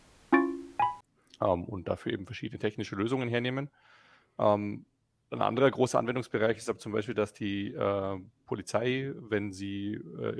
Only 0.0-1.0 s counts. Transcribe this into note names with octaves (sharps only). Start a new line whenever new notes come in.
C#4 E4 F4 C#6 A6 D7
G#5 B5